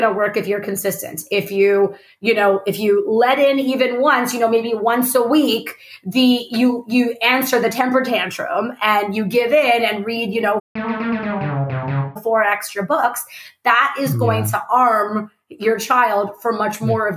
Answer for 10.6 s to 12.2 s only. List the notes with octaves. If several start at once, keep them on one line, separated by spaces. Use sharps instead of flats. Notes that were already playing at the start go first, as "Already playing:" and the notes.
A3
A#3
A3
A#3
A3
G#3
G3
D3
C#3
C3
C#3